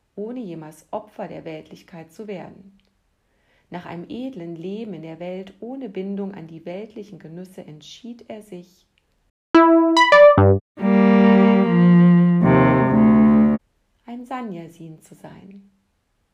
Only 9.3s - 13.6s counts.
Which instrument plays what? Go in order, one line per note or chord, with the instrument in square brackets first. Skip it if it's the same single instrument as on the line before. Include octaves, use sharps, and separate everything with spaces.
[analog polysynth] E4
B5
D5
G2
[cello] G3 A#3
F3
D#2 C3
D2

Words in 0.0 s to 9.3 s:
ohne jemals Opfer der Weltlichkeit zu werden. Nach einem edlen Leben in der Welt ohne Bindung an die weltlichen Genüsse entschied er sich,